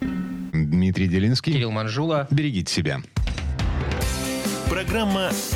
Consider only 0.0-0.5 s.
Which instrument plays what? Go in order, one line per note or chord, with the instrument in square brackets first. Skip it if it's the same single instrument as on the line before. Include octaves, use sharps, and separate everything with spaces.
[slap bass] C4
G3
F#3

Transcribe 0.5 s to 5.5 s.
Дмитрий Делинский. Кирилл Манжула. Берегите себя. Программа